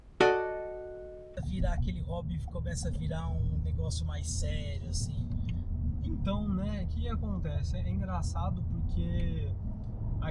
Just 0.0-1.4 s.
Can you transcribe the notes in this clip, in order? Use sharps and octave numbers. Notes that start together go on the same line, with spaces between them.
F#4 A4 D5 D#5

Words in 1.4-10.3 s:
a virar aquele hobby, começa a virar um negócio mais sério, assim? Então, né, o que acontece? É engraçado porque a